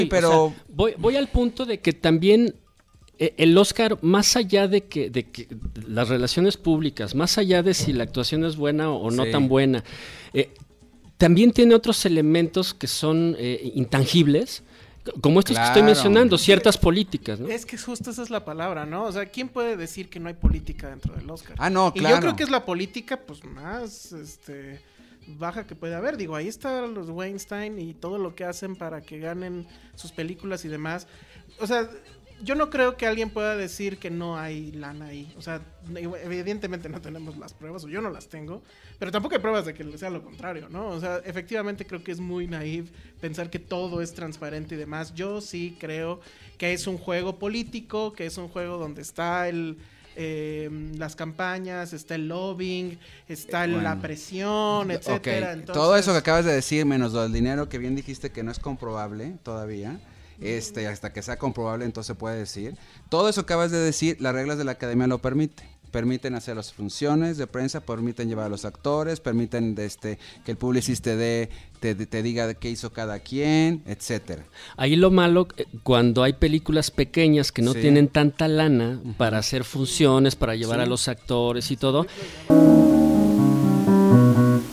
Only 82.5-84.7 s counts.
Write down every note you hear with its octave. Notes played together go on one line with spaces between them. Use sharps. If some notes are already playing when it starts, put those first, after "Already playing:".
Already playing: E3 C#4 D#4
D#2
D#2
G#3
C#3
G3
G3
B2
B2